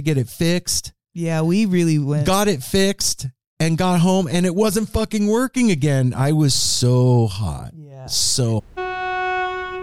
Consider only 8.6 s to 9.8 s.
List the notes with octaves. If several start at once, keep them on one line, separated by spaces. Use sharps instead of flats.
F#4